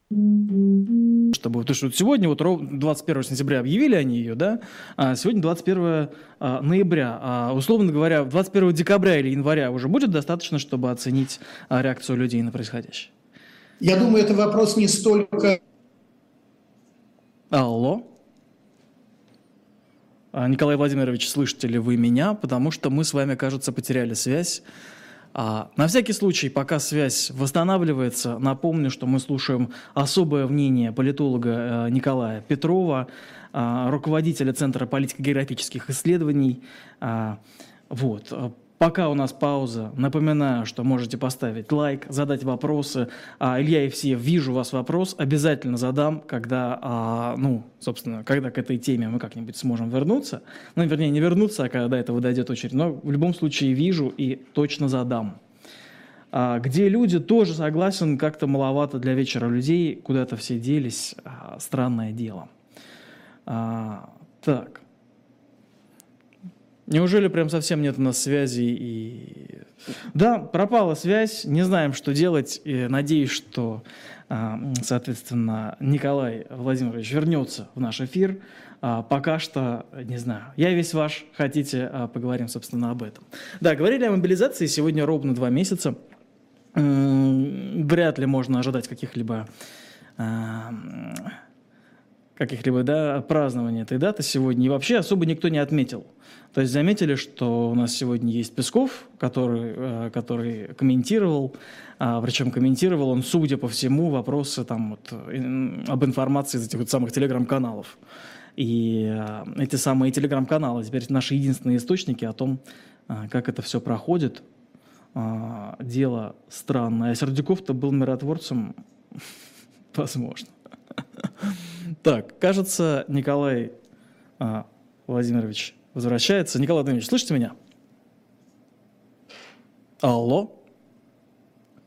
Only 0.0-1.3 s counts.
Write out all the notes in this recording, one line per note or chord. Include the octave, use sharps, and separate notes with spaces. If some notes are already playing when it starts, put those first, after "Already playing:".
G#3
G3
A#3